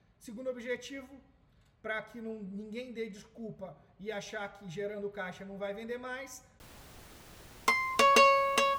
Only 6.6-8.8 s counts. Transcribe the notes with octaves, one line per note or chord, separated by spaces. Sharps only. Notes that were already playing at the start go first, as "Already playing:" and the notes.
C6
C#5
C#5
C#5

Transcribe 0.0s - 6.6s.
Segundo objetivo, para que não, ninguém dê desculpa e achar que gerando caixa não vai vender mais,